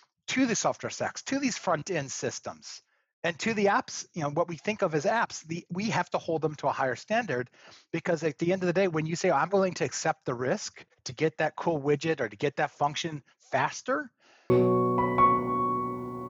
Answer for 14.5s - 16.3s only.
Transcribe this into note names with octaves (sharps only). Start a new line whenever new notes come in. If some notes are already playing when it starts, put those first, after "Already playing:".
Already playing: B2 F#3 C#6
B5
C#6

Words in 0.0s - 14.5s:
to the software stacks to these front end systems and to the apps you know what we think of as apps the, we have to hold them to a higher standard because at the end of the day when you say oh, i'm willing to accept the risk to get that cool widget or to get that function faster